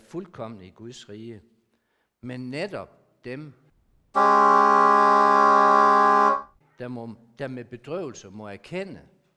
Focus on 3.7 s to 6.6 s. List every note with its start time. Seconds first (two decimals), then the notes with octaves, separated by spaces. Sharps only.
4.16 G#3 C#4 G4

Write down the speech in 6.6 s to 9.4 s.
der, må, der med bedrøvelse må erkende,